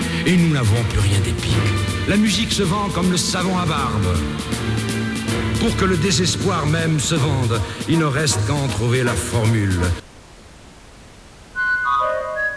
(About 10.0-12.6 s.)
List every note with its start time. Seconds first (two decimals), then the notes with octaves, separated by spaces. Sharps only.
11.53 C6 F#6
11.84 B5 C#6 D#6
12.00 C5 D5 D#5
12.35 G#6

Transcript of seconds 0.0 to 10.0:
et nous n'avons plus rien d'épique. La musique se vend comme le savon à barbe. Pour que le désespoir même se vende, il ne reste qu'à en trouver la formule.